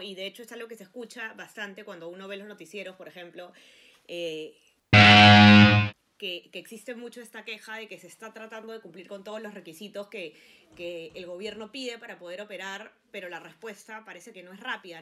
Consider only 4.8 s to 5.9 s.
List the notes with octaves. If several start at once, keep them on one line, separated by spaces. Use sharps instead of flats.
G#2